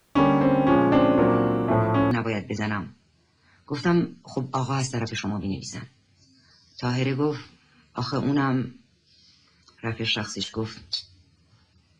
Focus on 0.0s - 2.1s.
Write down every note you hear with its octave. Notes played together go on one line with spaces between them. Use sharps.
D3 G3 A#3 C#4
C4
A#2 F3 G#3 C#4
C4 D4
A#2 F#3 A#3
A2 F3 A3
C#4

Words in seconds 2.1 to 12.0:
نباید بزنم. گفتم خب آقا از طرف شما بنویسن. تاهره گفت آخه اونم رفیق شخصیش گفت